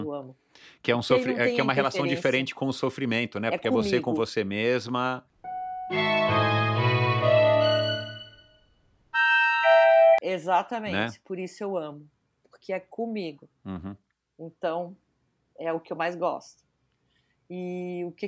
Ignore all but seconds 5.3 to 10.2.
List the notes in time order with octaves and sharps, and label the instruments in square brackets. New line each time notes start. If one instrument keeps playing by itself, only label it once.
[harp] F#5
[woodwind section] G#2 D#3 G#3 [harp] F#4 C7 [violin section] E5 A5 C#6
[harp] A2 [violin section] C5 D#5 G#5
[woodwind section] B2 [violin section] F#4 B4
[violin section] D4 E5 [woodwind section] D#5
[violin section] F#6
[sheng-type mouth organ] A#5 E6 G6
[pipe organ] E5 G5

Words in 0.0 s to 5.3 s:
Eu amo. Que é, um sofri é, que é uma relação diferente com o sofrimento, né? É Porque comigo. é você com você mesma.